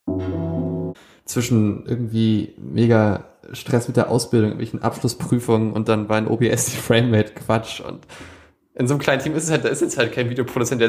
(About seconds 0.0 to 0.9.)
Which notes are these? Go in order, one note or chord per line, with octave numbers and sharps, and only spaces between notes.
F#2
E3
C4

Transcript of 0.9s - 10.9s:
zwischen irgendwie mega Stress mit der Ausbildung, irgendwelchen Abschlussprüfungen und dann war in OBS die Framerate Quatsch und in so einem kleinen Team ist es halt, da ist jetzt halt kein Videoproduzent, der